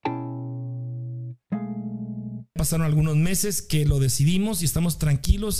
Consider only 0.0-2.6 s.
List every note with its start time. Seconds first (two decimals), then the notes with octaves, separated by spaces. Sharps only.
0.05 B2 C#4 E4 G#4 G5 A5
1.52 B1 G#3 A3 F5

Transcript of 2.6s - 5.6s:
pasaron algunos meses que lo decidimos y estamos tranquilos